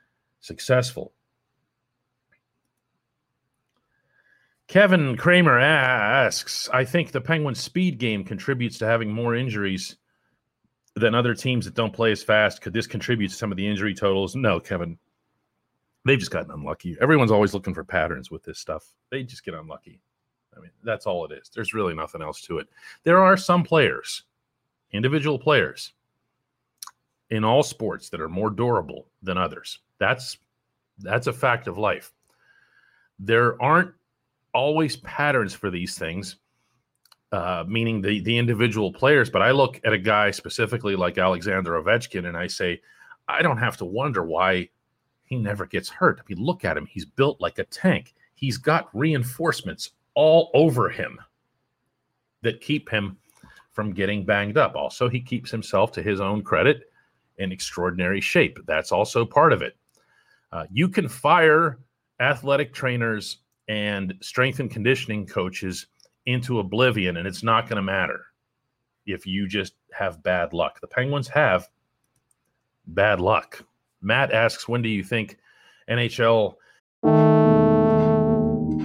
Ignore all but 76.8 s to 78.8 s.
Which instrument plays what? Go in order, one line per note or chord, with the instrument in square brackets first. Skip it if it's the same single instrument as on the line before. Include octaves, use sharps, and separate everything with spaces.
[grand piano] D#3 [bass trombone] A3
[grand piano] E1
D#3
D#2
D#4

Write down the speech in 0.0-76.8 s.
successful. Kevin Kramer asks, I think the Penguins' speed game contributes to having more injuries than other teams that don't play as fast. Could this contribute to some of the injury totals? No, Kevin. They've just gotten unlucky. Everyone's always looking for patterns with this stuff. They just get unlucky. I mean, that's all it is. There's really nothing else to it. There are some players, individual players, in all sports that are more durable than others. That's that's a fact of life. There aren't always patterns for these things, uh, meaning the the individual players. But I look at a guy specifically like Alexander Ovechkin, and I say, I don't have to wonder why he never gets hurt. I mean, look at him; he's built like a tank. He's got reinforcements all over him that keep him from getting banged up. Also, he keeps himself, to his own credit, in extraordinary shape. That's also part of it. Uh, you can fire athletic trainers and strength and conditioning coaches into oblivion, and it's not going to matter if you just have bad luck. The Penguins have bad luck. Matt asks, when do you think NHL,